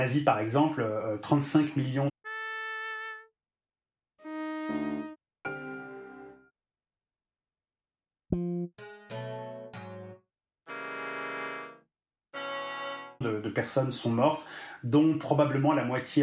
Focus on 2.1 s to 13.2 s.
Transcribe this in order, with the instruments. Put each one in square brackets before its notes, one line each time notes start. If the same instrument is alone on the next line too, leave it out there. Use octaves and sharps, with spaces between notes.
[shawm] A4
[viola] D#4
[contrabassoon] D2
[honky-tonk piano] C2 D3 C4 G4 F6 D7
[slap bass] F3
[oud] G#3
B2 F#3 A3
G#2 F#3
[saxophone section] C#3 E3 G3 G#3 A#3
B2 E3 C#4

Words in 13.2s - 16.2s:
de personnes sont mortes dont probablement la moitié